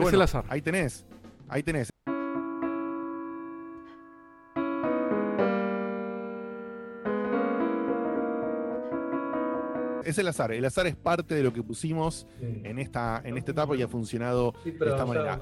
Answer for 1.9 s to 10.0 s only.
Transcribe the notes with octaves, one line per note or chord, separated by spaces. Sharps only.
C#4 E4
C#4 E4
C#4 E4
C#4 E4
B3 D#4
G#3 B3
G3 A#3
G#3 B3
B3
A#3 C#4
C#4 E4
A#3 C#4
D#4
A#3 C#4
B3 D#4
B3 D#4
C#4 E4
C#4 E4
B3 D#4
B3 D#4
B3 D#4